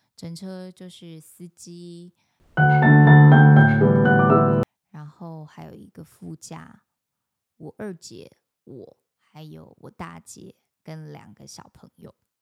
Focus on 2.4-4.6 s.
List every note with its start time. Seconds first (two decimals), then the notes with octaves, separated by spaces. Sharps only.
2.57 D2 F#5 F#6
2.82 D3 A3 A5 A6
3.06 D2 A5 A6
3.31 D3 A3 G5 G6
3.56 A2 G5 G6
3.81 E3 G3 B3 E4
4.05 A2 F#5 F#6
4.19 D6
4.29 E3 G3 B3 E4 E5 E6